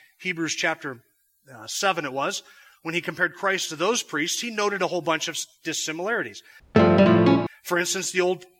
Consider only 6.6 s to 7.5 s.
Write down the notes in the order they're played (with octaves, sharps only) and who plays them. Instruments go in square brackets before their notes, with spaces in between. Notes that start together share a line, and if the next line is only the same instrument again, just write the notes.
[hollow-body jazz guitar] G2 F3 A3
G3
A2 F3 A3
C#4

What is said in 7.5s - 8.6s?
For instance, the Old